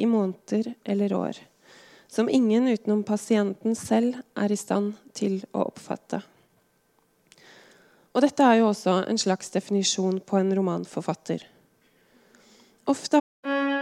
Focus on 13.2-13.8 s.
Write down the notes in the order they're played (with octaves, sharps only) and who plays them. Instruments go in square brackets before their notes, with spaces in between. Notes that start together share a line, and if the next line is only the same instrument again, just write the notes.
[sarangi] C#4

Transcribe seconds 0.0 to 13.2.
i måneder eller år, som ingen utenom pasienten selv er i stand til å oppfatte. Og dette er jo også en slags definisjon på en romanforfatter. Ofte